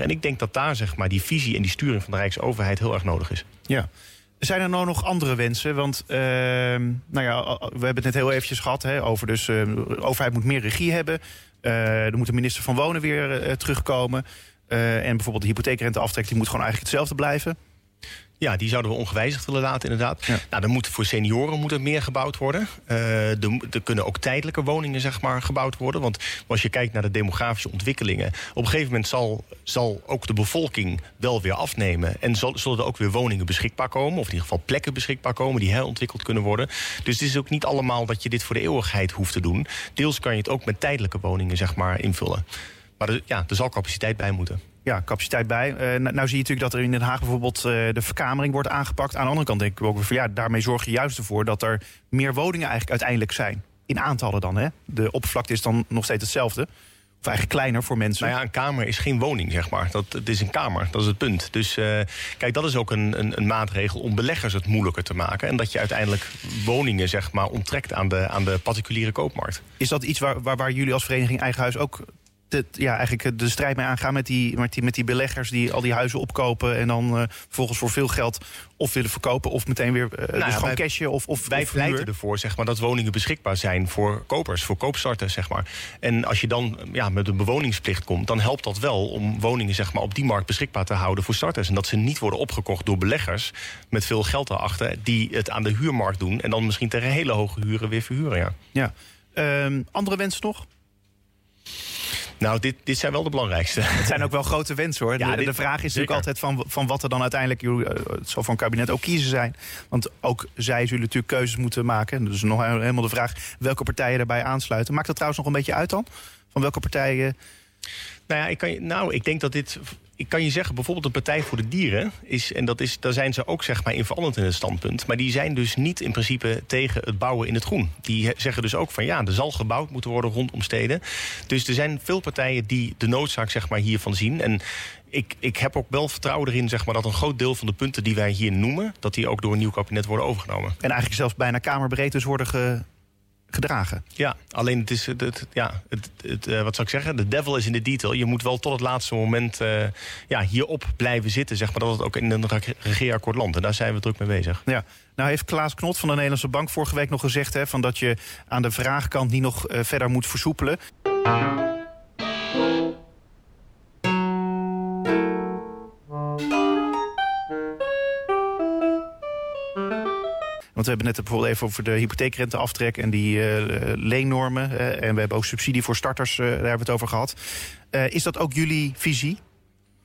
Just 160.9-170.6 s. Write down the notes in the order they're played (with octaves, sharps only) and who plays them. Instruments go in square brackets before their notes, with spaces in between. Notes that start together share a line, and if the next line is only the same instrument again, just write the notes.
[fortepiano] G4
A#2
C#3
E4
[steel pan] A3 D#5 [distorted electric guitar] E4 G4
[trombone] E3 [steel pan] C4 A#4
[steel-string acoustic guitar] F#3 [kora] C#5
[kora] A3 E4 A#4
[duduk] D3
[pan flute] D4
[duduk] G4 [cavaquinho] D#5 F5 B5
[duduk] G#4
[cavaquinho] A#5
[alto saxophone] G5
D#3
C#5
G4
E4
E4
D5
C#5
G3
A3
G4
E5
D#5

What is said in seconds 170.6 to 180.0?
Want we hebben net bijvoorbeeld even over de hypotheekrenteaftrek... en die leennormen. en we hebben ook subsidie voor starters, daar hebben we het over gehad. is dat ook jullie visie?